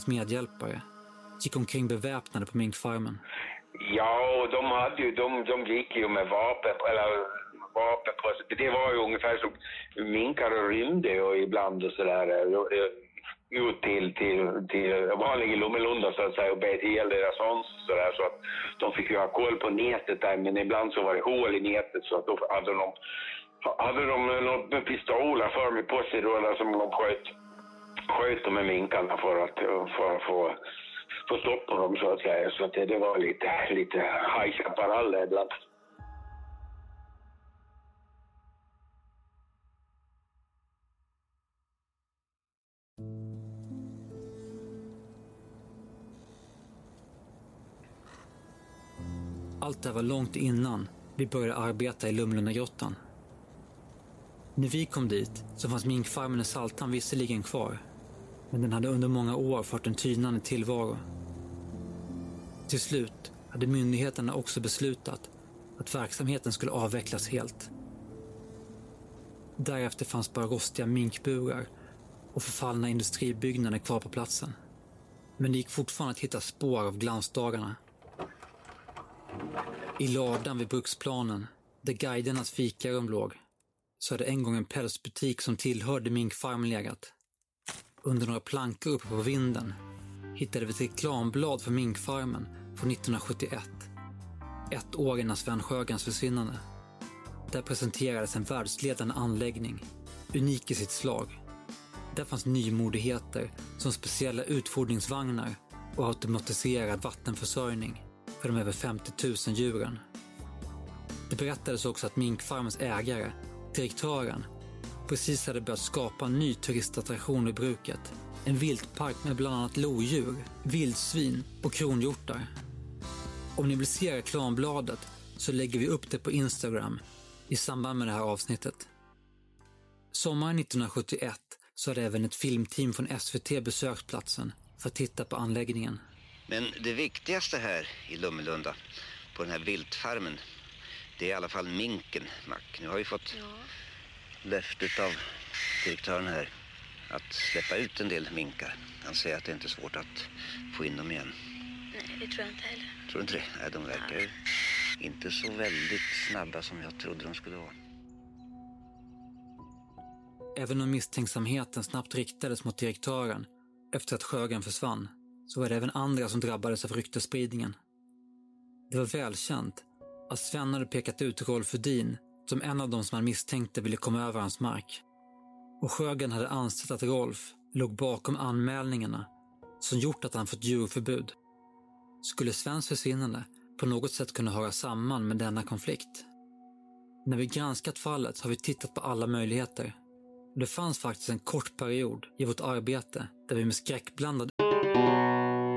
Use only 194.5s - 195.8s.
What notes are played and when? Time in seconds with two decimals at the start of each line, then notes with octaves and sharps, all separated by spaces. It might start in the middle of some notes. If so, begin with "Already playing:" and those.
194.59 G#3
194.71 G3
194.83 G3
194.94 B2
195.06 F#3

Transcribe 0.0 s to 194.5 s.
hans medhjälpare gick omkring beväpnade på minkfarmen. Ja, och de, hade ju, de, de gick ju med vapen, eller vapen på sig. Det var ju ungefär som minkar rymde ju ibland och sådär. Ut till, till, till vanliga Lommelunda så att säga och bet ihjäl deras höns så där så att de fick ju ha koll på nätet där men ibland så var det hål i nätet så att då hade de, hade de några pistoler för mig på sig då där som de sköt, sköt de med minkarna för att, för att få få stopp på dem så att säga. Så att det, det var lite, lite High Chaparral ibland. Allt det här var långt innan vi började arbeta i Lumlundagrottan. När vi kom dit så fanns minkfarmen i Saltan visserligen kvar. Men den hade under många år fört en tynande tillvaro. Till slut hade myndigheterna också beslutat att verksamheten skulle avvecklas helt. Därefter fanns bara rostiga minkburar och förfallna industribyggnader kvar på platsen. Men det gick fortfarande att hitta spår av glansdagarna. I ladan vid bruksplanen, där guidernas fikarum låg, så hade en gång en pälsbutik som tillhörde minkfarmen legat. Under några plankor uppe på vinden hittade vi ett reklamblad för minkfarmen från 1971. Ett år innan Sven Sjögrens försvinnande. Där presenterades en världsledande anläggning, unik i sitt slag. Där fanns nymodigheter som speciella utfodringsvagnar och automatiserad vattenförsörjning för de över 50 000 djuren. Det berättades också att minkfarmens ägare, direktören, precis hade börjat skapa en ny turistattraktion i bruket. En viltpark med bland annat lodjur, vildsvin och kronhjortar. Om ni vill se reklambladet så lägger vi upp det på Instagram i samband med det här avsnittet. Sommaren 1971 så hade även ett filmteam från SVT besökt platsen för att titta på anläggningen. Men det viktigaste här i Lummelunda, på den här viltfarmen, det är i alla fall minken, Mac. Nu har vi fått ja. löftet av direktören här att släppa ut en del minkar. Han säger att det inte är svårt att få in dem igen. Nej, det tror jag inte heller. Tror du inte det? Nej, de verkar ju inte så väldigt snabba som jag trodde de skulle vara. Även om misstänksamheten snabbt riktades mot direktören efter att Sjögren försvann, så var det även andra som drabbades av ryktesspridningen. Det var välkänt att Sven hade pekat ut Rolf Udin som en av de som han misstänkte ville komma över hans mark. Och Sjögren hade ansett att Rolf låg bakom anmälningarna som gjort att han fått djurförbud. Skulle Svens försvinnande på något sätt kunna höra samman med denna konflikt? När vi granskat fallet har vi tittat på alla möjligheter. Det fanns faktiskt en kort period i vårt arbete där vi med skräckblandad